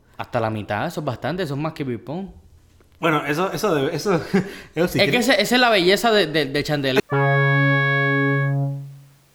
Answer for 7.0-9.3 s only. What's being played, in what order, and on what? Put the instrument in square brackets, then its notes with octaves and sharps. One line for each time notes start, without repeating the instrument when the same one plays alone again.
[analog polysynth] C#3 [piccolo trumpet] C#5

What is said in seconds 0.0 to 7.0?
Hasta la mitad, eso es bastante, eso es más que beer pong. Bueno, eso, eso, debe- eso, eso sí es que esa es la belleza de, de, de Chandelier.